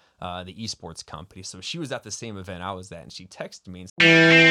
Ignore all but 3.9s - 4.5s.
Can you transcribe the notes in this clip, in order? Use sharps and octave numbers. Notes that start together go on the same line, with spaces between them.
E3 G3
C4